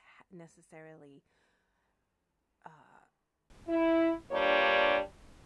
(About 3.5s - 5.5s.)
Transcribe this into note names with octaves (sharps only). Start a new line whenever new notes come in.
E4
G2 G3 A#3 D4 F4 C#5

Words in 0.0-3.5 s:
necessarily uh,